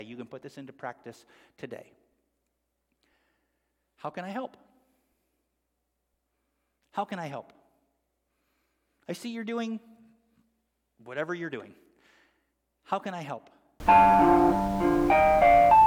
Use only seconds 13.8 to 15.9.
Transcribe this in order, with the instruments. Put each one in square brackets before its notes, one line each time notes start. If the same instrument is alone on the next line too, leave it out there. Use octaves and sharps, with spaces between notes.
[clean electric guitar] G2 F5 A5
D3 F3
G2
D3 F3
G2 D#5 G5
F3 D5 F5
A5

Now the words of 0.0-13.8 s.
You can put this into practice today. How can I help? How can I help? I see you're doing whatever you're doing. How can I help?